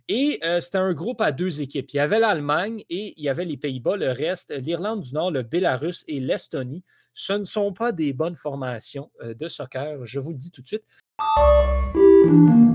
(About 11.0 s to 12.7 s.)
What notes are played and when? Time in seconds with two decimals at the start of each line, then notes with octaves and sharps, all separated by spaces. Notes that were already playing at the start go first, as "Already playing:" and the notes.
11.19 A5 D6 D#6
11.37 C2 D5 C#6
11.60 C2
11.95 E4 G4
12.24 E3 D4
12.48 D#3 A#3